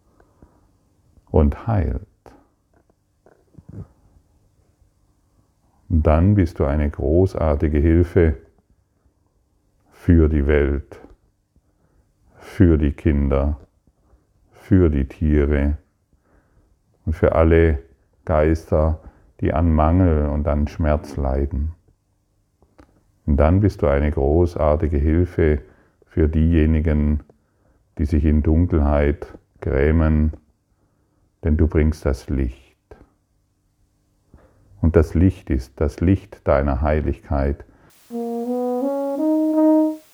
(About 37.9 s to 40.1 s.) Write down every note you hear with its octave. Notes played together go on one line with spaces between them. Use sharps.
A#3
B3
C#4
D#4
D#4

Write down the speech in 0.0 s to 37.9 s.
und heilt. Und dann bist du eine großartige Hilfe für die Welt, für die Kinder, für die Tiere und für alle Geister, die an Mangel und an Schmerz leiden. Und dann bist du eine großartige Hilfe für diejenigen, die sich in Dunkelheit grämen, denn du bringst das Licht. Und das Licht ist, das Licht deiner Heiligkeit